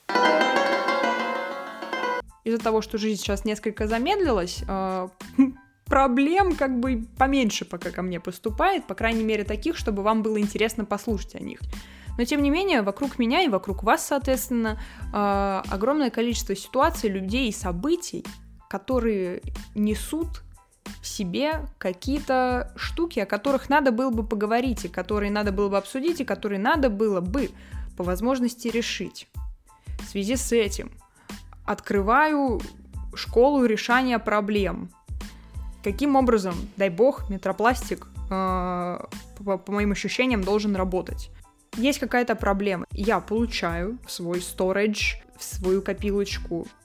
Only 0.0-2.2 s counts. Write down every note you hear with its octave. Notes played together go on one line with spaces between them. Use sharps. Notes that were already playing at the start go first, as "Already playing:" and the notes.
G3
B4
D#4 C5
C4 C5
G3 C#5
C#5
G3 C5
C#4 C5
A#3 B4
F#3 C5
F#3
C#4
A3
F#3 C#5
C5
F#3 B4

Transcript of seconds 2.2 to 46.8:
Из-за того, что жизнь сейчас несколько замедлилась, а, проблем как бы поменьше пока ко мне поступает, по крайней мере таких, чтобы вам было интересно послушать о них. Но тем не менее, вокруг меня и вокруг вас, соответственно, а, огромное количество ситуаций, людей и событий, которые несут в себе какие-то штуки, о которых надо было бы поговорить, и которые надо было бы обсудить, и которые надо было бы по возможности решить. В связи с этим открываю школу решения проблем. Каким образом, дай бог, метропластик, по, по моим ощущениям, должен работать? Есть какая-то проблема. Я получаю в свой storage, в свою копилочку